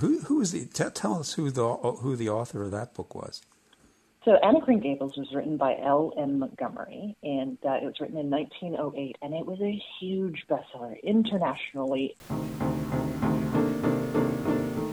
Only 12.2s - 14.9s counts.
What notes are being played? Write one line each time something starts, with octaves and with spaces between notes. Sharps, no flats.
D2 C3 D#3
D2 C3 D#3
D2 C3 D#3
D2 C3 D#3
C3 D#3 A#3 D4 A4
C3 D#3 A#3 D4 A4
C3 D#3 A#3 D4 A4
C3 D#3 A#3 D4 A4
D#3 A3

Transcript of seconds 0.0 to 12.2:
Who who is the? T- tell us who the who the author of that book was. So Anne of Green Gables was written by L. M. Montgomery, and uh, it was written in 1908, and it was a huge bestseller, internationally